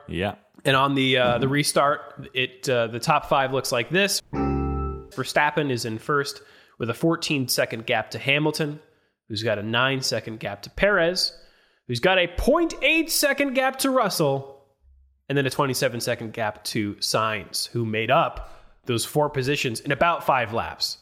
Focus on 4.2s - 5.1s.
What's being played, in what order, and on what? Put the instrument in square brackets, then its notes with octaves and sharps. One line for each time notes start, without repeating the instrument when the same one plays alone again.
[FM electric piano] C#2 C#3 F3 G4 A4 E6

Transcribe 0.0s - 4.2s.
Yeah. And on the uh, the restart, it uh, the top five looks like this.